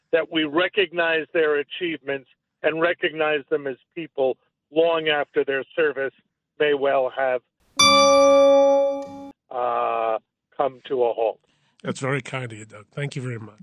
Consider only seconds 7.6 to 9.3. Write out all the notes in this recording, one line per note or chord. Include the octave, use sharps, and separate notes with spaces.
C#4 D6